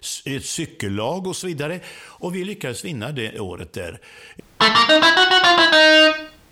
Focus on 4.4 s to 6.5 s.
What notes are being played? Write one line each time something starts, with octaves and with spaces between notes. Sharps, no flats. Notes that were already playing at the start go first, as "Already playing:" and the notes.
A3
A#3
D#4
E4
F#4
F#4
F4
E4
D#4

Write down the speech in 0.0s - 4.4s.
ett cykellag och så vidare. Och vi lyckades vinna det året där.